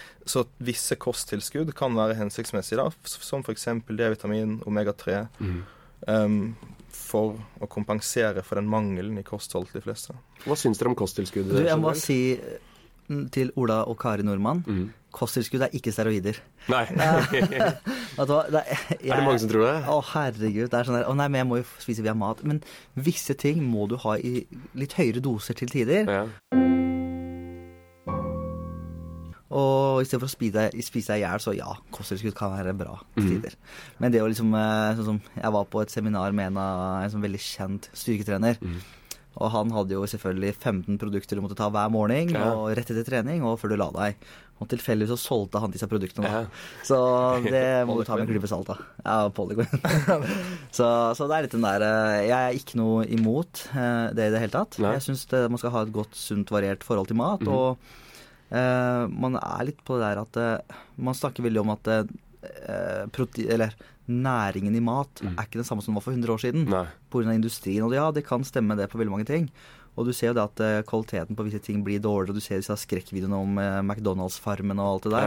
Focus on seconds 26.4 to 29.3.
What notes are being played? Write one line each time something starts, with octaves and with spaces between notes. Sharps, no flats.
F2 C4
E1 C5 C#6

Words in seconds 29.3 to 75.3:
Og istedenfor å spise deg i hjel, så ja, kosttilskudd kan være bra til tider. tider. Men det å liksom eh, Sånn som Jeg var på et seminar med en, av, en sånn veldig kjent styrketrener. Mhm. Og han hadde jo selvfølgelig 15 produkter du måtte ta hver morgen, Ja. og rett etter trening, og før du la deg. Og tilfeldigvis så solgte han disse produktene. da. Ja. Så det må du ta med en klype salt, da. Ja, Polygon. så, så det er litt den der eh, Jeg er ikke noe imot eh, det i det hele tatt. Nei. Jeg syns man skal ha et godt, sunt, variert forhold til mat. Mhm. Og Uh, man er litt på det der at uh, Man snakker veldig om at eh, prote eller næringen i mat mm. er ikke den samme som den var for 100 år siden. Pga. industrien. Og ja, det kan stemme det på veldig mange ting. Og du ser jo det at eh, kvaliteten på visse ting blir dårligere, og du ser disse skrekkvideoene om eh, McDonald's-farmen og alt det der.